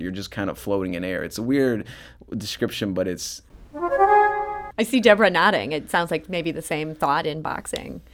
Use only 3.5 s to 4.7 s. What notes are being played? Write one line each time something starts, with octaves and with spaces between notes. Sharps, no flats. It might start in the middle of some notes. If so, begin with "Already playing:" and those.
D4
F4
C#5
G4
G#4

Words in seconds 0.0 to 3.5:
You're just kind of floating in air. It's a weird description, but it's.